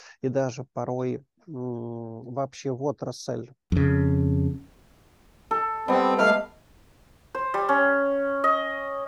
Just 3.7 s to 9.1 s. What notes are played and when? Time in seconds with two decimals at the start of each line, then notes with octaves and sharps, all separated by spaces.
3.72 F2 C#3
5.51 A4
5.88 G3 B3 C4
6.18 G#3 A3 F5 B5
7.35 C5
7.54 G3
7.69 C#4
8.44 D#5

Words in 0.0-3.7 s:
и даже порой э, вообще в отрасль